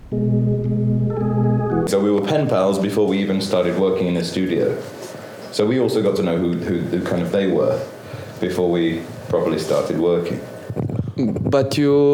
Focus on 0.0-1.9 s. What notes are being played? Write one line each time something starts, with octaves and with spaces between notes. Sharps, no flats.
B2 G#3
B2 G#3
A4
B2 G#3 G#4
G#4
E3 F#4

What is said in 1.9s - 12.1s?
So we were pen pals before we even started working in the studio. So we also got to know who, who, who kind of they were before we properly started working. But you